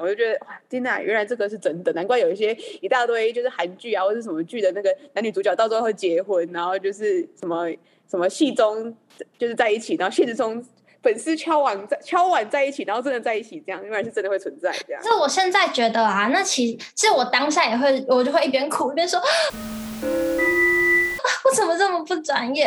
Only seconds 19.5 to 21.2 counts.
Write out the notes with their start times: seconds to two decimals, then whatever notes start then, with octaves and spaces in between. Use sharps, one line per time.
19.53 A3
20.02 D4 E4 C5
20.38 F4 D#6 B6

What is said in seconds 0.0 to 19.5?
我就觉得哇，天呐，原来这个是真的，难怪有一些一大堆就是韩剧啊，或者什么剧的那个男女主角到最后会结婚，然后就是什么什么戏中就是在一起，然后现实中。粉丝敲碗在敲碗在一起，然后真的在一起，这样应该是真的会存在这样。这我现在觉得啊，那其其实我当下也会，我就会一边哭一边说啊，